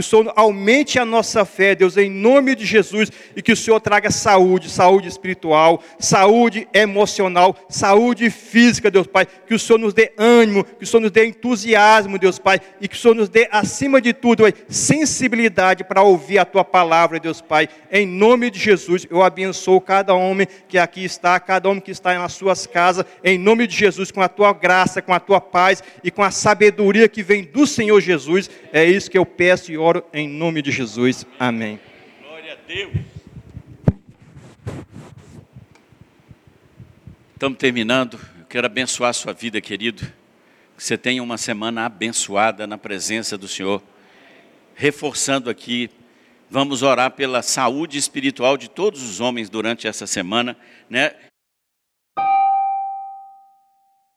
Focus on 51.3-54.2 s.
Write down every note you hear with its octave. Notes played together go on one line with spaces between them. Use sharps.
G5 D#6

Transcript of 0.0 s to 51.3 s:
Senhor aumente a nossa fé, Deus, em nome de Jesus, e que o Senhor traga saúde, saúde espiritual, saúde emocional, saúde física, Deus Pai, que o Senhor nos dê ânimo, que o Senhor nos dê entusiasmo, Deus Pai, e que o Senhor nos dê, acima de tudo, sensibilidade para ouvir a Tua palavra, Deus Pai. Em nome de Jesus, eu abençoo cada homem que aqui está, cada homem que está nas suas casas, em nome de Jesus, com a Tua graça, com a Tua paz e com a sabedoria que vem do Senhor Jesus. É isso que eu peço e oro em nome de Jesus. Amém. Glória a Deus. Estamos terminando. Eu quero abençoar a sua vida, querido. Que você tenha uma semana abençoada na presença do Senhor. Reforçando aqui, vamos orar pela saúde espiritual de todos os homens durante essa semana. Né?